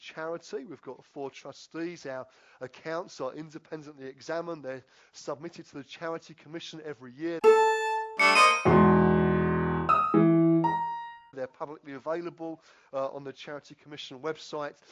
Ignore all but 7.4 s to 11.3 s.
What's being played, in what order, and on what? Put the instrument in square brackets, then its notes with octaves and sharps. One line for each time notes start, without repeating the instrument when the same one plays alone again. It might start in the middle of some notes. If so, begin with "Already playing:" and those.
[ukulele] A4 [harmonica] A5
[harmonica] G3 A3 D4 [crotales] C#7
[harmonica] A#3 C5 D#5 [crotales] D#7
[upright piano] E2 G#2 B2 C6
D#6 E6
E3
A#5